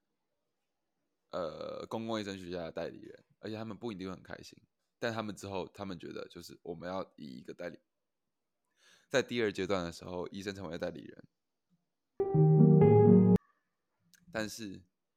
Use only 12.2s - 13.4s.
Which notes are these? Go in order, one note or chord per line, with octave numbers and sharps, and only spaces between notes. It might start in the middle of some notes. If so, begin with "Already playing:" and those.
Already playing: G4
D#3
F#3 A#3
A2 G#4
F#3 A#3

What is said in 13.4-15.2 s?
但是